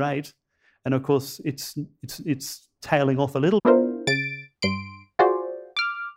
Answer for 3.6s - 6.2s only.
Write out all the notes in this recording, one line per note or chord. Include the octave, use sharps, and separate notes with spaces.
B3 D4 E4 F4 A#4 C5
C#3 A6 D7
G2 C6 D7
F4 F#4 G#4 C5 D5
D6 F6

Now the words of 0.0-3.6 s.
rate. And of course, it's, it's, it's tailing off a little